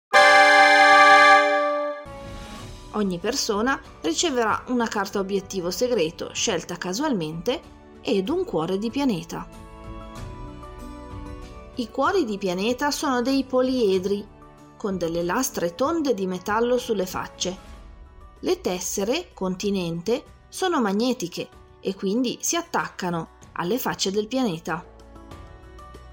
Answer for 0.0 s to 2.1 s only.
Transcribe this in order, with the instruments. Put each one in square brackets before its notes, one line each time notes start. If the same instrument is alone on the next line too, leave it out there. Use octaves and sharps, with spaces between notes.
[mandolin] D4 C5 [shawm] G#4 [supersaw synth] G5 A6 C7 [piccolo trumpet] D6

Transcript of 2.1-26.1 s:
Ogni persona riceverà una carta obiettivo segreto scelta casualmente ed un cuore di pianeta. I cuori di pianeta sono dei poliedri, con delle lastre tonde di metallo sulle facce. Le tessere, continente, sono magnetiche e quindi si attaccano alle facce del pianeta.